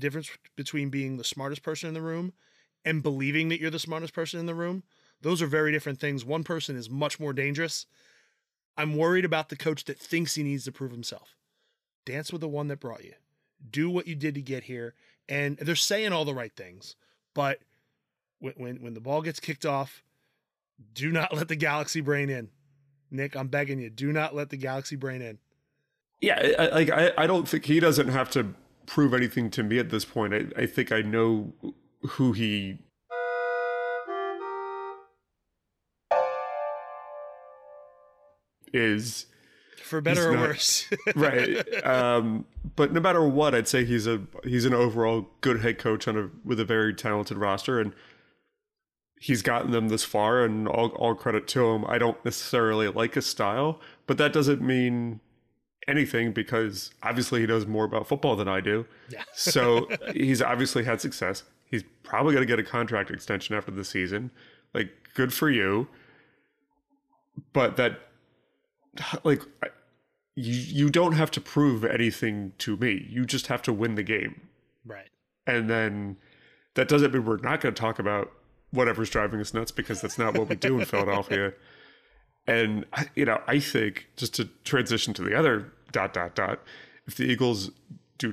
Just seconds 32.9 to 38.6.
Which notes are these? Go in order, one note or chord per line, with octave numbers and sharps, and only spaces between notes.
B4 F5 D#6
F4 G4
G4 A#4 D#6
C5 D5 F5 F#5 G#5 A5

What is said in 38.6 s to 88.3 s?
is. For better or not- worse. right. Um, but no matter what, I'd say he's a he's an overall good head coach on a with a very talented roster, and he's gotten them this far. And all all credit to him. I don't necessarily like his style, but that doesn't mean anything because obviously he knows more about football than I do. Yeah. so he's obviously had success. He's probably going to get a contract extension after the season. Like, good for you. But that, like, you you don't have to prove anything to me. You just have to win the game, right. and then that doesn't mean we're not going to talk about whatever's driving us nuts because that's not what we do in Philadelphia. And you know, I think just to transition to the other dot dot dot, if the Eagles do